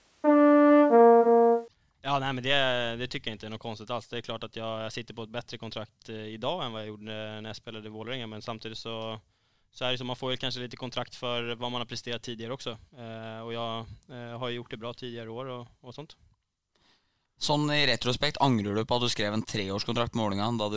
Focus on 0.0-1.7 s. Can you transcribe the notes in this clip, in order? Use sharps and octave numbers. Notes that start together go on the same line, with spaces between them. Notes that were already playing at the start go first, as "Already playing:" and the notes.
D4
A#3
A#3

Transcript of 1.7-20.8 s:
Ja, nej, men det, det tycker jag inte är något konstigt alls. Det är klart att jag, jag sitter på ett bättre kontrakt i idag än vad jag gjorde när jag spelade i Vålerenga, men samtidigt så, så är det så man får ju kanske lite kontrakt för vad man har presterat tidigare också. Eh, och jag eh, har ju gjort det bra tidigare år och, och sånt. Sånn i retrospekt, angrer du på at du skrev en treårskontrakt med Vålerenga da du